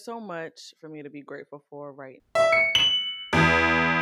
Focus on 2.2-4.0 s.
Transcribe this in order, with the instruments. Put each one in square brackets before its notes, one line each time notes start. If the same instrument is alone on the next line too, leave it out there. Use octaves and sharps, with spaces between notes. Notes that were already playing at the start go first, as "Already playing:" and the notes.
[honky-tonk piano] E5
C#7
F#7
E2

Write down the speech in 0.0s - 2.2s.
so much for me to be grateful for right